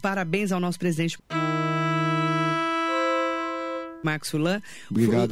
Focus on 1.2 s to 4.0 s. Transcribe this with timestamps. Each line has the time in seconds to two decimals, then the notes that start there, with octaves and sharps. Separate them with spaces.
1.30 D#3 E4
2.87 C5